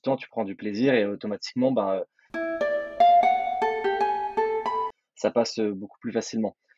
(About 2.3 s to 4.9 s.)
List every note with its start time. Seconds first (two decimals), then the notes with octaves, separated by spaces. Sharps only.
2.34 E4
2.61 D5
3.00 F5
3.23 F#5
3.62 A4
3.84 G4
4.01 G#5
4.37 A4
4.66 B5